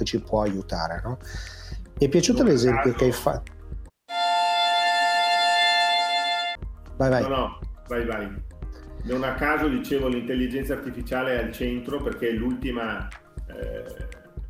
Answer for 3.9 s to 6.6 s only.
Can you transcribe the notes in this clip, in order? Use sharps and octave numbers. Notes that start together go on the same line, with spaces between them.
F5 A5